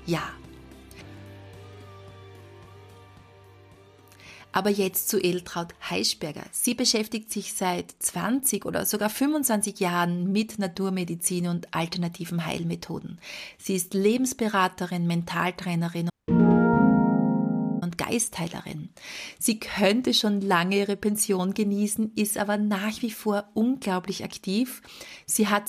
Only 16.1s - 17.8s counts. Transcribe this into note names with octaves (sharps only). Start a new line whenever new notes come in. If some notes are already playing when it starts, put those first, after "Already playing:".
F3 A#3 D#4 A#4
G#4
A#4
D#3 G#3 C4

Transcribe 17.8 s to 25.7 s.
und Geistheilerin. Sie könnte schon lange ihre Pension genießen, ist aber nach wie vor unglaublich aktiv. Sie hat